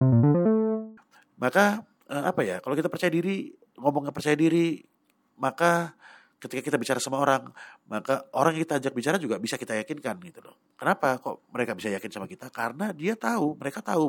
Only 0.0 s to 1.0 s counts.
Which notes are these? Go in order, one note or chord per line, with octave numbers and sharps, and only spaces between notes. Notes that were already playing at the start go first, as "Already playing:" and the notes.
C3
A#2
D3
F3
A3